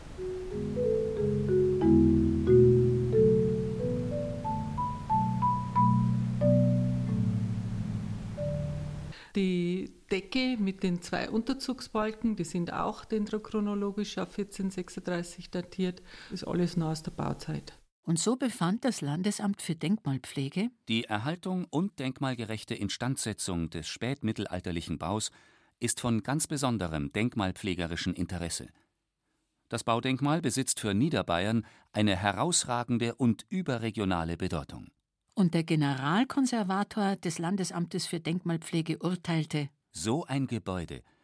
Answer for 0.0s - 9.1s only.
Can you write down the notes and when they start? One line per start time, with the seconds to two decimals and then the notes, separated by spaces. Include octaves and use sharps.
0.18 F#4
0.51 F#2 D3 G#3 B3 G#4
0.76 B4
0.83 A4
1.16 F#2 C#3 G#3 G#4
1.49 F#4
1.81 E2 D3 G#3 B3 E4
2.47 B2 A3 F#4
3.13 C#3 F#3 A3 A4
3.79 A2 E3 B3 B4
4.11 D5
4.44 F#2 D3 A3 A5
4.78 B5
5.10 B2 F#3 A3 A5
5.42 B5
5.76 B2 F#3 A3 B5
6.41 B2 F#3 B3 D5
7.07 A2 F#3 A3
7.72 G#2 E3 G#3 B3
8.37 E2 D3 F#3 D5